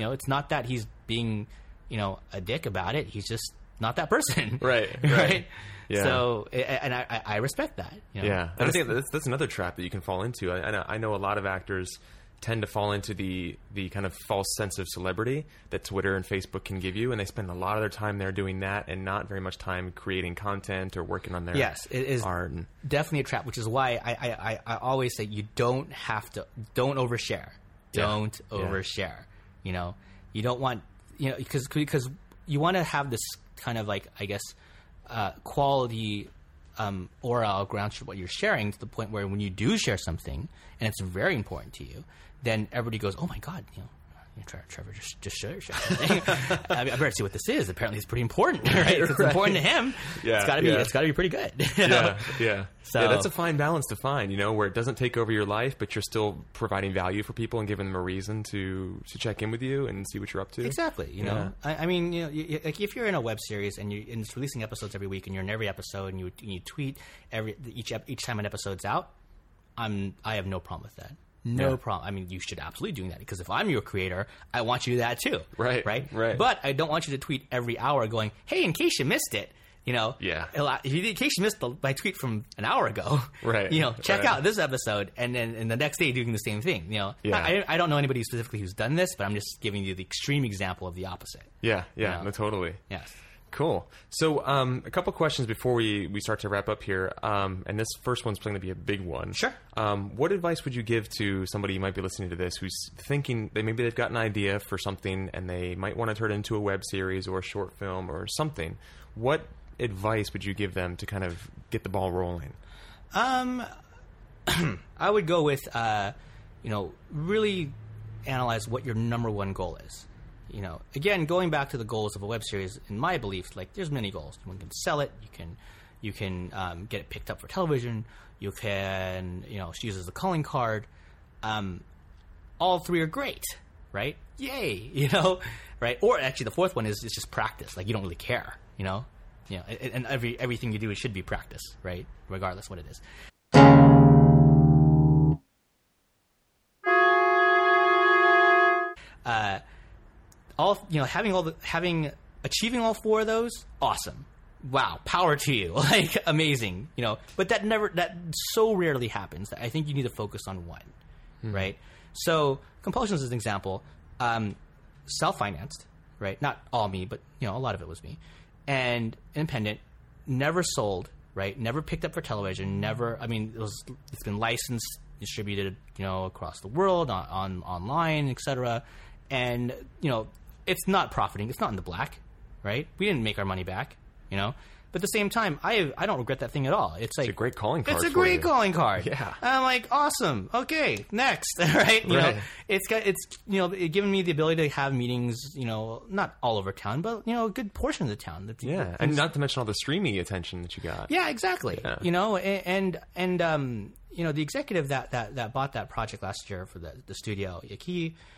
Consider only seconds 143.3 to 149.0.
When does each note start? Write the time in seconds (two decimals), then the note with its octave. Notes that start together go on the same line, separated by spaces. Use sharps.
143.54 D#2 C#3 G#3 C#4
146.86 F4 F#4 G#4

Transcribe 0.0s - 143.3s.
you know, it's not that he's being, you know, a dick about it. He's just not that person. Right, right. right. Yeah. So, and I, I- respect that. You know? Yeah, and I think that's, that's another trap that you can fall into. I, I, know, I know a lot of actors tend to fall into the the kind of false sense of celebrity that Twitter and Facebook can give you, and they spend a lot of their time there doing that, and not very much time creating content or working on their Yes, it is art. And, definitely a trap, which is why I, I, I, always say you don't have to, don't overshare. Don't Yeah. overshare. You know, you don't want, you know, because, because you want to have this kind of like, I guess, uh, quality um, aura around what you're sharing to the point where when you do share something and it's very important to you, then everybody goes, oh my God, you know, Trevor, Trevor just just shared something. I, mean, I better see what this is. Apparently, it's pretty important, right? It's Right. important to him. Yeah, it's got to be. yeah. It's got to be pretty good. know? yeah, yeah. So- yeah, that's a fine balance to find, you know, where it doesn't take over your life, but you're still providing value for people and giving them a reason to to check in with you and see what you're up to. Exactly. You know, I, I mean, you know, you- like if you're in a web series and you and it's releasing episodes every week, and you're in every episode, and you and you tweet every each each time an episode's out, I'm I have no problem with that. No Yeah. problem. I mean, you should absolutely doing that because if I'm your creator, I want you to do that too. Right, Right. right. But I don't want you to tweet every hour going, "Hey, in case you missed it." You know, Yeah. If you, in case you missed the, my tweet from an hour ago, Right, You know, check right. out this episode, and then and the next day doing the same thing. You know, Yeah. I, I don't know anybody specifically who's done this, but I'm just giving you the extreme example of the opposite. Yeah, yeah, Yeah. no, totally. Yes. Cool. So, um, a couple questions before we, we start to wrap up here. Um, and this first one's going to be a big one. Sure. Um, what advice would you give to somebody who might be listening to this who's thinking that maybe they've got an idea for something and they might want to turn it into a web series or a short film or something? What advice would you give them to kind of get the ball rolling? Um, I would go with, uh, you know, really analyze what your number one goal is. You know, again, going back to the goals of a web series, in my belief, like there's many goals. One can sell it, you can, you can um, get it picked up for television, you can, you know, use it as a calling card. Um, all three are great, right? Yay, you know, right? Or actually, the fourth one is is just practice. Like you don't really care, you know, you know, and and every everything you do it should be practice, right? Regardless what it is.